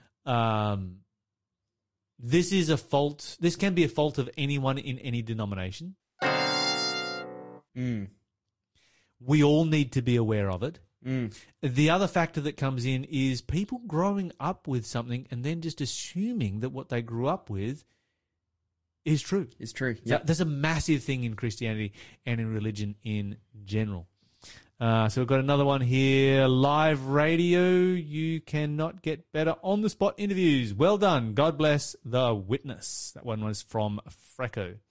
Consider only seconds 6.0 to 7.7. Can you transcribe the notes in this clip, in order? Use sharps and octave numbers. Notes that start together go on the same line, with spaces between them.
B2 D3 F#3 C4 C5 F5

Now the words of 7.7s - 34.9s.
Hmm. We all need to be aware of it. Hmm. The other factor that comes in is people growing up with something and then just assuming that what they grew up with is true. It's true. So Yep. There's a massive thing in Christianity and in religion in general. Uh, so we've got another one here. Live radio. You cannot get better on the spot interviews. Well done. God bless the witness. That one was from Freco.